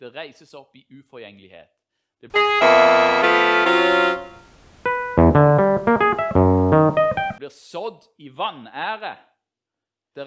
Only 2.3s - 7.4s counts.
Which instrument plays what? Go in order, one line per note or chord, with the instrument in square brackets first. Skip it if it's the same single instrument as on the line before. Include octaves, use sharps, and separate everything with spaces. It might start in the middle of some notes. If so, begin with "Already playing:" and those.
[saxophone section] G#4
F2 A#3 B3 E5
F3 A3 B3 F4
F#3 C4 C#4 F4
[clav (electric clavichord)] B4
E2
D3
G3
A#3
G#4
E5
F#2
D#3
D#5
G5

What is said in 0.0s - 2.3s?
det reises opp i uforgjengelighet. Det